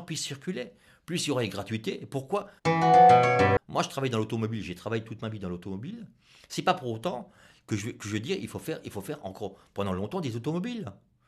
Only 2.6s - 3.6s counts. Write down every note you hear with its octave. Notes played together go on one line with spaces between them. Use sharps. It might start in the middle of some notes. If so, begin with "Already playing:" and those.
E3
F#4
F3
B2
C#5
G2